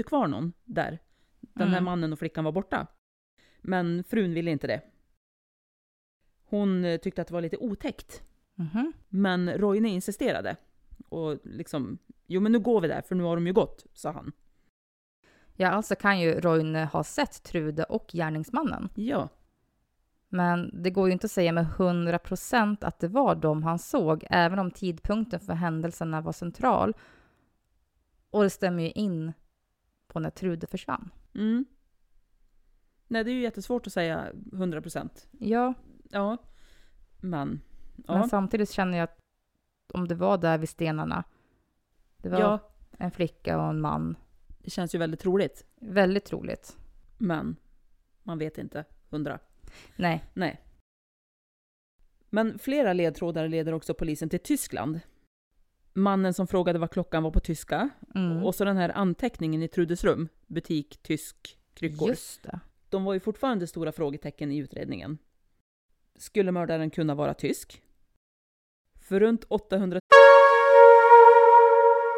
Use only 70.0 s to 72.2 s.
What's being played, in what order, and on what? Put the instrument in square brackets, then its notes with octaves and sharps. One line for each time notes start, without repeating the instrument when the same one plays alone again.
[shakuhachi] A#4 [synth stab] C#5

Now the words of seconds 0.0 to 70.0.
kvar någon där. Den här Mm. mannen och flickan var borta. Men frun ville inte det. Hon eh, tyckte att det var lite otäckt. Mhm. Men Roine insisterade. Och liksom, jo men nu går vi där för nu har de ju gått, sa han. Ja, alltså kan ju Roine ha sett Trude och gärningsmannen. Ja, Men det går ju inte att säga med 100 procent att det var dem han såg, även om tidpunkten för händelserna var central. Och det stämmer ju in på när Trude försvann. mm. Nej, det är ju jättesvårt att säga 100 procent. Ja, Ja, men... men Ja, samtidigt känner jag att om det var där vid stenarna, det var ja, en flicka och en man. det känns ju väldigt troligt. Väldigt troligt. Men man vet inte hundra. Nej. Nej. Men flera ledtrådar leder också polisen till Tyskland. Mannen som frågade vad klockan var på tyska. Mm. Och så den här anteckningen i Trudes rum. Butik, tysk, kryckor. Just det. De var ju fortfarande stora frågetecken i utredningen. Skulle mördaren kunna vara tysk? För runt 800